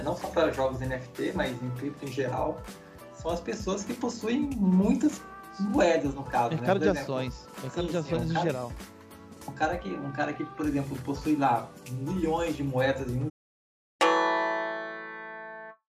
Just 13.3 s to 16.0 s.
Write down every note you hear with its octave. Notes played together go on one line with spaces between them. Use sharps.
E3 F#3 A3